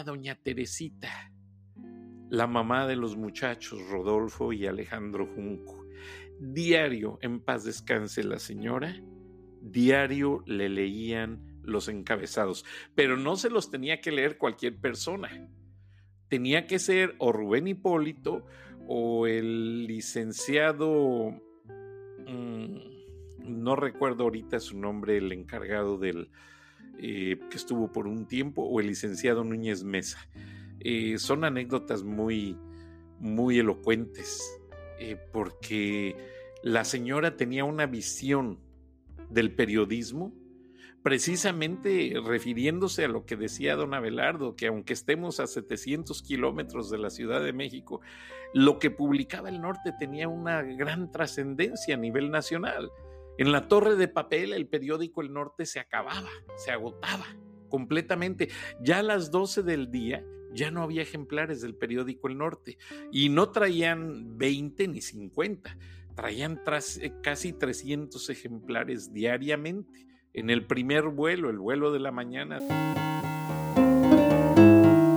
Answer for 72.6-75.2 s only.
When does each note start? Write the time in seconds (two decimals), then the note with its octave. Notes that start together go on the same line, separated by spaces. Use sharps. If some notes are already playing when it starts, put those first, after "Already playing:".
Already playing: C#4
72.70 D#3
72.96 D#3
73.23 D#3
73.49 D#2
73.76 D#2 C4
74.03 D#3
74.11 D#4
74.17 D4
74.30 D#2
74.56 G#2 E4
74.84 D#3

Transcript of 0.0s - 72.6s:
doña Teresita la mamá de los muchachos Rodolfo y Alejandro Junco. Diario, en paz descanse la señora, diario le leían los encabezados, pero no se los tenía que leer cualquier persona. Tenía que ser o Rubén Hipólito o el licenciado, mm, no recuerdo ahorita su nombre, el encargado del, eh, que estuvo por un tiempo, o el licenciado Núñez Mesa. Eh, son anécdotas muy, muy elocuentes, eh, porque la señora tenía una visión del periodismo, precisamente refiriéndose a lo que decía don Abelardo, que aunque estemos a 700 kilómetros de la Ciudad de México, lo que publicaba el norte tenía una gran trascendencia a nivel nacional. En la torre de papel el periódico El Norte se acababa, se agotaba completamente. Ya a las 12 del día ya no había ejemplares del periódico El Norte y no traían 20 ni 50, traían eh, casi 300 ejemplares diariamente. En el primer vuelo, el vuelo de la mañana